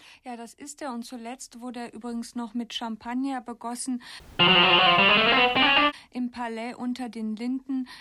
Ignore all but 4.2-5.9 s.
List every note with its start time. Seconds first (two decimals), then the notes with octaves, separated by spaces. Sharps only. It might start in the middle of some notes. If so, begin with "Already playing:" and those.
4.40 F3
4.48 F#3
4.55 F3
4.63 F#3
4.70 F3
4.78 F#3
4.86 F3
4.98 G3
5.08 G#3
5.17 A3
5.27 A#3
5.32 C4
5.37 B3
5.57 C4
5.62 D4
5.66 C#4
5.76 D4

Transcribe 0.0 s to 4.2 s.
Ja, das ist er. Und zuletzt wurde er übrigens noch mit Champagner begossen